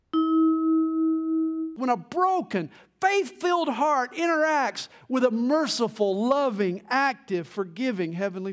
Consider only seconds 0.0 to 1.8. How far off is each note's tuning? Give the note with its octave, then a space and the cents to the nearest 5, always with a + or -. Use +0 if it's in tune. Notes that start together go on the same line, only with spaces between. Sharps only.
E4 -45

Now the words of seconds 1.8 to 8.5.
when a broken, faith filled heart interacts with a merciful, loving, active, forgiving Heavenly